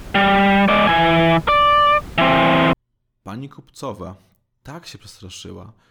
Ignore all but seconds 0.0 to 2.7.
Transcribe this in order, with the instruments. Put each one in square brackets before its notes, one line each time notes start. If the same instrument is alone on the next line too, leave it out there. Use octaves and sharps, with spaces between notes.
[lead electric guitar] G3
G#3 D5
E3 G#5
D5
E3 C4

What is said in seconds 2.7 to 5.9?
Pani kupcowa tak się przestraszyła,